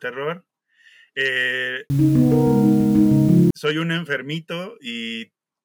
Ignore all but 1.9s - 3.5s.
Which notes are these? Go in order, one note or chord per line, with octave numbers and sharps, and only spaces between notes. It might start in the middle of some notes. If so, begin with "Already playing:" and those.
Already playing: C#3
D#4
B3
A#4
G#3
D#4
G#3
D#4
C#3
F3